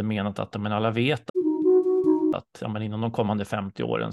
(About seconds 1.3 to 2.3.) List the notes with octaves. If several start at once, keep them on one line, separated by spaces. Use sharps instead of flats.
F#4
D#4
F#4
F#4
D#4